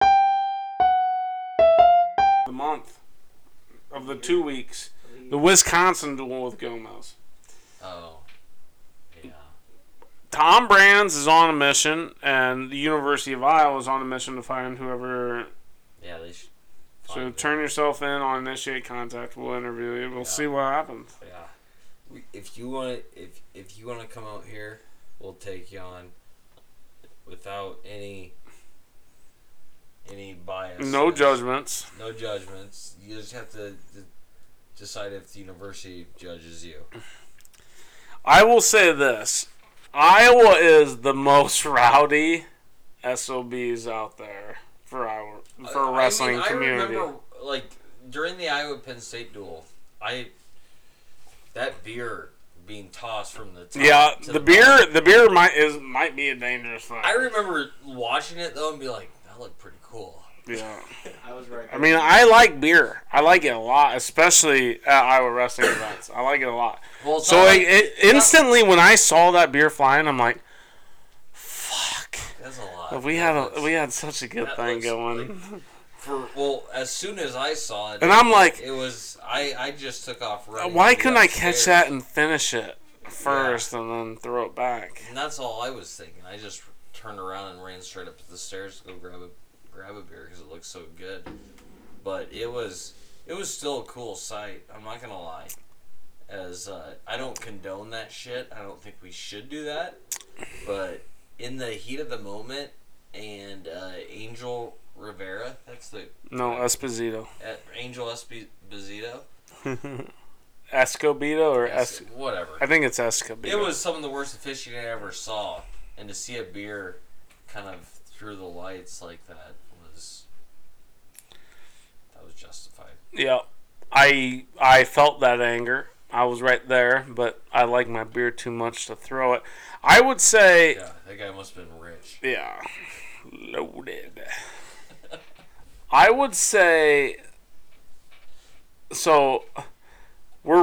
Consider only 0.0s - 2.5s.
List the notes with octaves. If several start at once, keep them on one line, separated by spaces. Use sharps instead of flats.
G5
F#5
E5
F5
G5